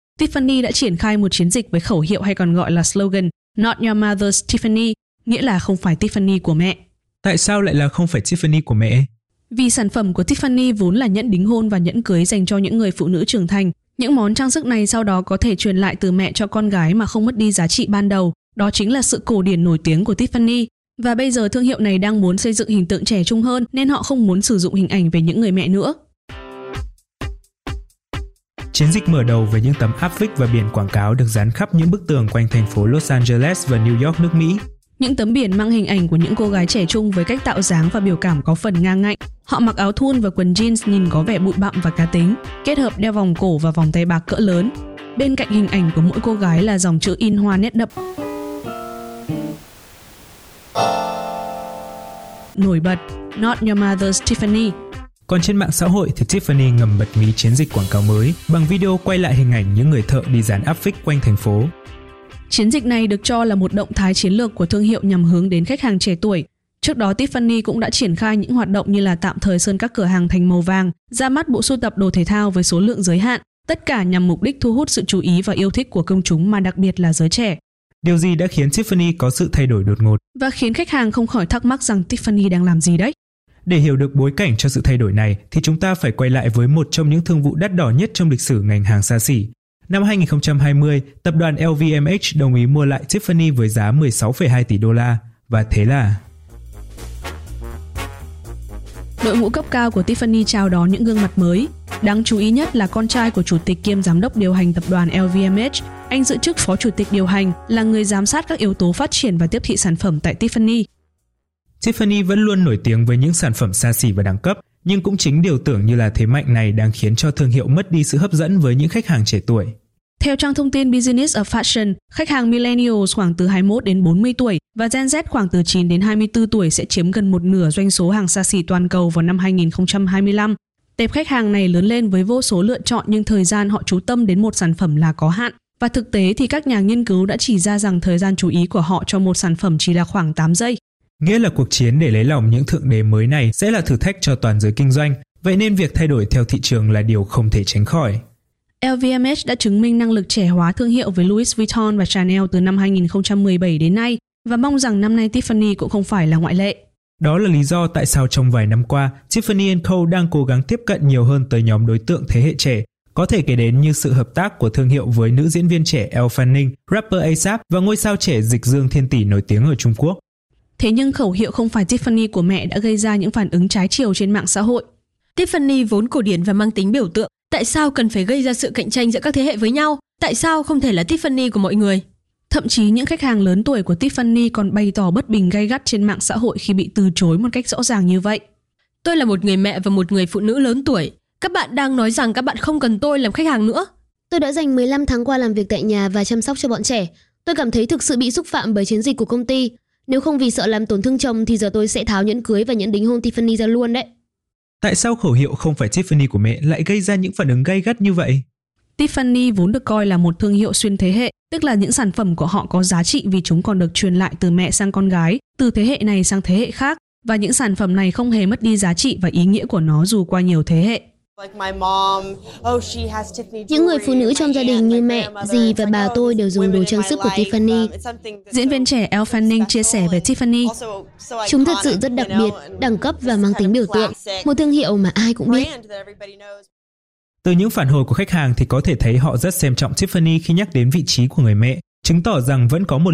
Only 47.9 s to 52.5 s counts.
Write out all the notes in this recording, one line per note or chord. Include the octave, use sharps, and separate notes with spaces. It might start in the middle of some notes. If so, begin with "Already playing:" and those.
F#4
D4 G#4 B4
A#3 F4 E5
D#3 A3 D4
F3 A3 C4 D4 A#4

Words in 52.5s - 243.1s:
nổi bật, Not Your Mother's Tiffany. Còn trên mạng xã hội thì Tiffany ngầm bật mí chiến dịch quảng cáo mới bằng video quay lại hình ảnh những người thợ đi dán áp phích quanh thành phố. Chiến dịch này được cho là một động thái chiến lược của thương hiệu nhằm hướng đến khách hàng trẻ tuổi. Trước đó Tiffany cũng đã triển khai những hoạt động như là tạm thời sơn các cửa hàng thành màu vàng, ra mắt bộ sưu tập đồ thể thao với số lượng giới hạn, tất cả nhằm mục đích thu hút sự chú ý và yêu thích của công chúng mà đặc biệt là giới trẻ. Điều gì đã khiến Tiffany có sự thay đổi đột ngột? Và khiến khách hàng không khỏi thắc mắc rằng Tiffany đang làm gì đấy? Để hiểu được bối cảnh cho sự thay đổi này thì chúng ta phải quay lại với một trong những thương vụ đắt đỏ nhất trong lịch sử ngành hàng xa xỉ. Năm 2020, tập đoàn LVMH đồng ý mua lại Tiffany với giá 16,2 tỷ đô la và thế là Đội ngũ cấp cao của Tiffany chào đón những gương mặt mới. Đáng chú ý nhất là con trai của chủ tịch kiêm giám đốc điều hành tập đoàn LVMH. Anh giữ chức phó chủ tịch điều hành, là người giám sát các yếu tố phát triển và tiếp thị sản phẩm tại Tiffany. Tiffany vẫn luôn nổi tiếng với những sản phẩm xa xỉ và đẳng cấp, nhưng cũng chính điều tưởng như là thế mạnh này đang khiến cho thương hiệu mất đi sự hấp dẫn với những khách hàng trẻ tuổi. Theo trang thông tin Business of Fashion, khách hàng millennials khoảng từ 21 đến 40 tuổi và Gen Z khoảng từ 9 đến 24 tuổi sẽ chiếm gần một nửa doanh số hàng xa xỉ toàn cầu vào năm 2025. Tệp khách hàng này lớn lên với vô số lựa chọn nhưng thời gian họ chú tâm đến một sản phẩm là có hạn. Và thực tế thì các nhà nghiên cứu đã chỉ ra rằng thời gian chú ý của họ cho một sản phẩm chỉ là khoảng 8 giây. Nghĩa là cuộc chiến để lấy lòng những thượng đế mới này sẽ là thử thách cho toàn giới kinh doanh, vậy nên việc thay đổi theo thị trường là điều không thể tránh khỏi. LVMH đã chứng minh năng lực trẻ hóa thương hiệu với Louis Vuitton và Chanel từ năm 2017 đến nay và mong rằng năm nay Tiffany cũng không phải là ngoại lệ. Đó là lý do tại sao trong vài năm qua, Tiffany Co đang cố gắng tiếp cận nhiều hơn tới nhóm đối tượng thế hệ trẻ. Có thể kể đến như sự hợp tác của thương hiệu với nữ diễn viên trẻ Elle Fanning, rapper ASAP và ngôi sao trẻ Dịch Dương Thiên Tỷ nổi tiếng ở Trung Quốc. Thế nhưng khẩu hiệu không phải Tiffany của mẹ đã gây ra những phản ứng trái chiều trên mạng xã hội. Tiffany vốn cổ điển và mang tính biểu tượng, tại sao cần phải gây ra sự cạnh tranh giữa các thế hệ với nhau? Tại sao không thể là Tiffany của mọi người? Thậm chí những khách hàng lớn tuổi của Tiffany còn bày tỏ bất bình gay gắt trên mạng xã hội khi bị từ chối một cách rõ ràng như vậy. Tôi là một người mẹ và một người phụ nữ lớn tuổi. Các bạn đang nói rằng các bạn không cần tôi làm khách hàng nữa. Tôi đã dành 15 tháng qua làm việc tại nhà và chăm sóc cho bọn trẻ. Tôi cảm thấy thực sự bị xúc phạm bởi chiến dịch của công ty. Nếu không vì sợ làm tổn thương chồng thì giờ tôi sẽ tháo nhẫn cưới và nhẫn đính hôn Tiffany ra luôn đấy. Tại sao khẩu hiệu không phải Tiffany của mẹ lại gây ra những phản ứng gay gắt như vậy? Tiffany vốn được coi là một thương hiệu xuyên thế hệ, tức là những sản phẩm của họ có giá trị vì chúng còn được truyền lại từ mẹ sang con gái, từ thế hệ này sang thế hệ khác và những sản phẩm này không hề mất đi giá trị và ý nghĩa của nó dù qua nhiều thế hệ. Những người phụ nữ trong gia đình như mẹ, dì và bà tôi đều dùng đồ trang sức của Tiffany. Diễn viên trẻ Elle Fanning chia sẻ về Tiffany. Chúng thật sự rất đặc biệt, đẳng cấp và mang tính biểu tượng, một thương hiệu mà ai cũng biết. Từ những phản hồi của khách hàng thì có thể thấy họ rất xem trọng Tiffany khi nhắc đến vị trí của người mẹ, chứng tỏ rằng vẫn có một